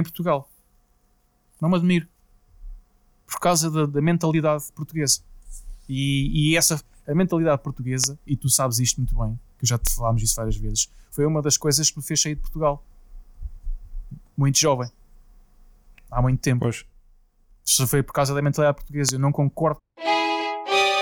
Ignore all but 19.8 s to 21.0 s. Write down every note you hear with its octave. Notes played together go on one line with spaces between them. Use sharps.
E4 G#4
G4 C#5 D5 D6 D#6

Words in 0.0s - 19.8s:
Portugal. Não me admiro. Por causa da, da mentalidade portuguesa. E, e essa a mentalidade portuguesa, e tu sabes isto muito bem, que já te falámos isso várias vezes, foi uma das coisas que me fez sair de Portugal. Muito jovem. Há muito tempo. Pois. Isso foi por causa da mentalidade portuguesa. Eu não concordo